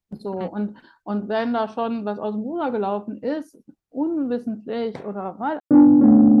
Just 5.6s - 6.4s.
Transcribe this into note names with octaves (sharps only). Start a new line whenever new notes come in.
B3 D4
A3 C#4